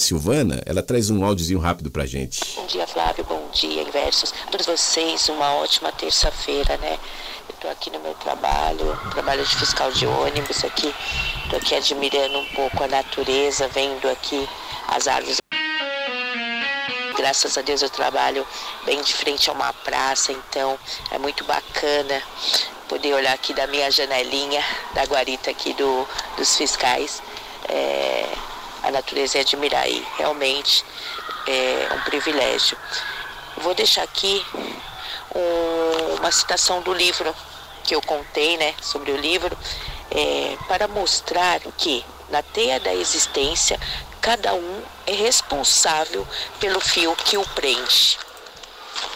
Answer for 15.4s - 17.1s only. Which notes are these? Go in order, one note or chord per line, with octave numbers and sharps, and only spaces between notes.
D#4
C#4
B3
A#3
C#4
B3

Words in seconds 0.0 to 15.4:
A Silvana, ela traz um áudiozinho rápido pra gente. Bom dia, Flávio. Bom dia, Inversos. A todos vocês, uma ótima terça-feira, né? Eu tô aqui no meu trabalho, trabalho de fiscal de ônibus aqui. Tô aqui admirando um pouco a natureza, vendo aqui as árvores.